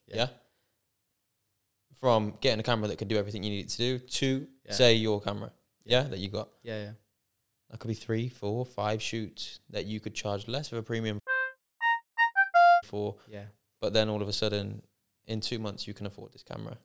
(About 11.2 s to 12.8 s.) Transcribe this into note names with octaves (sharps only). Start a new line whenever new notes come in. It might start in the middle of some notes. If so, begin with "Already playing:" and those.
C5
A#5
A#5
G5
F5